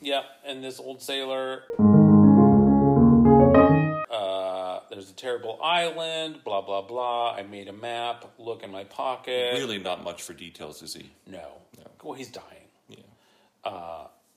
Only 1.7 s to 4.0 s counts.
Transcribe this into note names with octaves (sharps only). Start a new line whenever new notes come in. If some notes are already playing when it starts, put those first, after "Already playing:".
Already playing: A#4
G#2
D#3
G#2
C#4
C#3 F4
C#2
C#4
C#3
D#2
D#2
C#3 G#4
F2 C#5
C#4 D#5
D#3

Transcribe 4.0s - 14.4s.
Uh, there's a terrible island. Blah blah blah. I made a map. Look in my pocket. Really, not much for details, is he? No. No. Well, he's dying. Yeah.